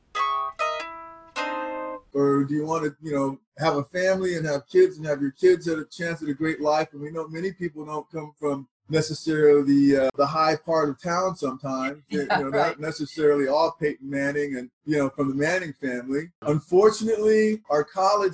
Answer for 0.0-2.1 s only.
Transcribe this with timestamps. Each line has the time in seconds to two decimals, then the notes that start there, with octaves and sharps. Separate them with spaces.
0.15 G#4 E5 G5 C#6
0.59 A#4 D#5 E5
0.80 E4
1.36 C4 D4 D#4 C5